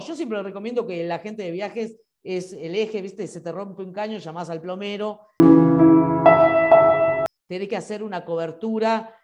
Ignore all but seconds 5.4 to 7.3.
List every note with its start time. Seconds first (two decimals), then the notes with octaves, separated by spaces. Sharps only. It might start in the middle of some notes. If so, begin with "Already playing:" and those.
Already playing: C#3 E3
5.79 E4
6.26 E5
6.71 E5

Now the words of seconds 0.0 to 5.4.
Yo siempre recomiendo que la gente de viajes es el eje, ¿viste? Se te rompe un caño, llamás al plomero,